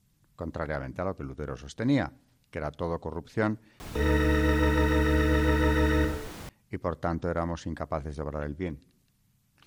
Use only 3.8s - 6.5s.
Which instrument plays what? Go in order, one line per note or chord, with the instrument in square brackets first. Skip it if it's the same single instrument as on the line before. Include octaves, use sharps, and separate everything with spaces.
[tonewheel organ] D2 D#4 A4 B4 A#6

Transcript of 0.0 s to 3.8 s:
contrariamente a lo que Lutero sostenía, que era todo corrupción